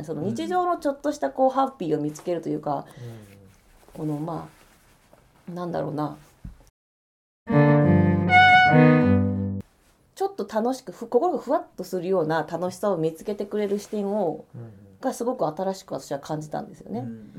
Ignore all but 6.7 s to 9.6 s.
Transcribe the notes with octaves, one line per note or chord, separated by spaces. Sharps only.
D3 A#3
G2 F3
F#5
D#3 B3
G2